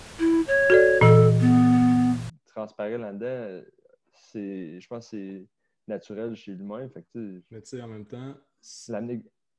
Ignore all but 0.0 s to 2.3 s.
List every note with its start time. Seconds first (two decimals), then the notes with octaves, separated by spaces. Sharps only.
0.19 E4
0.47 C#5
0.70 F#4 A4 D5
1.01 A#2 E3 A4
1.41 B3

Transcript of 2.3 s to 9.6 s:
transparaît là-dedans. C'est, je pense que c'est naturel chez l'humain. Fait que, Mais tu sais, en même temps, si- l'abné-